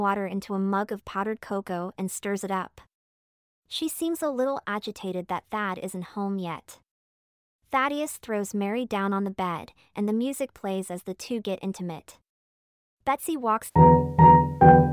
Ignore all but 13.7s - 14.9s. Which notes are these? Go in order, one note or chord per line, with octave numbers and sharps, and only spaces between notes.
E2 D3 F#3 B3 A#5
E2 D3 F#3 B3 A#5
E2 D3 F#3 B3 G5